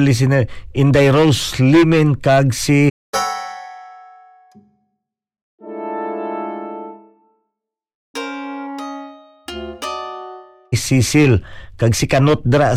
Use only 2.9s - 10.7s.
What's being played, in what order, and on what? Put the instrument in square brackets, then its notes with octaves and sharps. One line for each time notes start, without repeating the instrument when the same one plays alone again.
[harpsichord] A4 C#5 F#5 G5 A#5 B5
[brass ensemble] G#3 A3 D4 E4 F4 A4
[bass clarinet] C#4 [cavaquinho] A#4 C5 F5
[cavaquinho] D#5
[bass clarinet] D2 [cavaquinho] F4
[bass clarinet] F#4 [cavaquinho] D5 D#5 A5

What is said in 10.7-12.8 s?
Cecil kag si Kanot dra